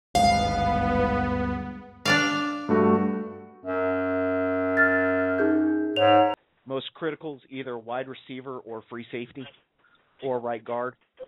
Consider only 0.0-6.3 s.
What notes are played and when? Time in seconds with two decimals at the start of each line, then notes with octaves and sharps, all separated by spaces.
0.15 G#1 D2 G2 G#3 B3 F5
2.05 D4 D5 F5
2.69 G2 A3 F#4
3.64 F#2
4.77 F6 A6
5.38 D#4 G#4 G6
5.96 G#2 C#5 F7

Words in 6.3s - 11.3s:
most critical is either wide receiver or free safety or right guard.